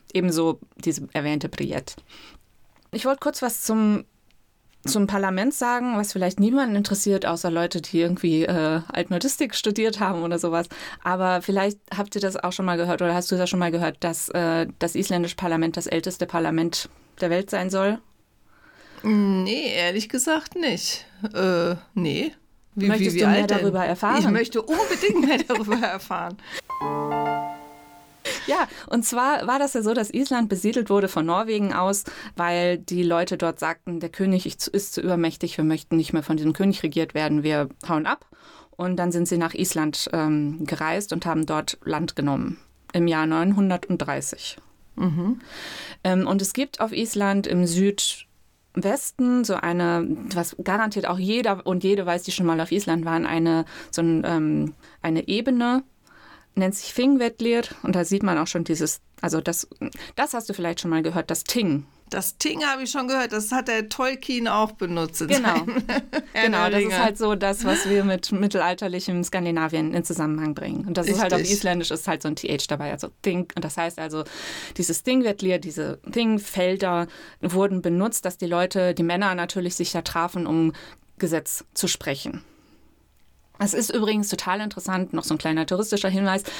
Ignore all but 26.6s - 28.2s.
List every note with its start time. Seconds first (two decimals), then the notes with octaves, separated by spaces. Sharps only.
26.70 C6
26.81 D3 A3 D4 G#5 B5
27.11 F5 A5
27.26 F5 A5